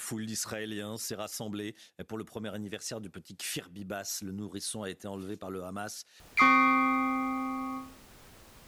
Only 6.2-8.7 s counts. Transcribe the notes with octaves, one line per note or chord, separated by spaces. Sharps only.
C4 C#6 D#6 C7 D7